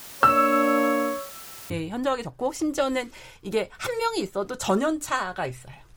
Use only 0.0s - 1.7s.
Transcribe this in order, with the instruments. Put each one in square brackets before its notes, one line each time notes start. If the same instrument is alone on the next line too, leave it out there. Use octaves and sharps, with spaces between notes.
[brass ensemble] A#3 D4 [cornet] C#5 [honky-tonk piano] E6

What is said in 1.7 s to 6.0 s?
예, 현저하게 적고 심지어는 이게 한 명이 있어도 전연차가 있어요.